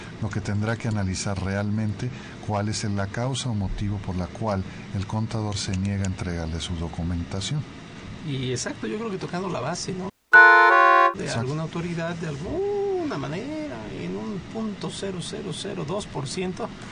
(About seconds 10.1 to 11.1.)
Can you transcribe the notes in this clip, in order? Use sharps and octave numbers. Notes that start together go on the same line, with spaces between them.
F4 A4 A#4 F#6
F4 G4 C#5